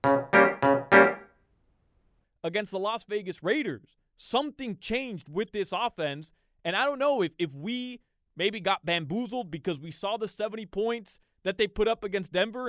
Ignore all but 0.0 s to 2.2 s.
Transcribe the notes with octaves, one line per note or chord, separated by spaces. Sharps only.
C#3
G3 A#3 C#4 G4
C#3
G3 A#3 C#4 G4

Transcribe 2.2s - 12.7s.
against the Las Vegas Raiders. Something changed with this offense. And I don't know if, if we maybe got bamboozled because we saw the 70 points that they put up against Denver